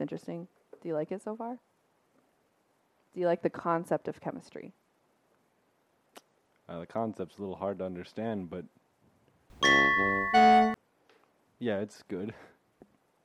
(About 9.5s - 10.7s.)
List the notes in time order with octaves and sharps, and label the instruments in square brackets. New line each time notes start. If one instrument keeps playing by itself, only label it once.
[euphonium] C#2 [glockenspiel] C#6 A6 B6
[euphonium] G2
[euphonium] A3 [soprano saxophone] F#5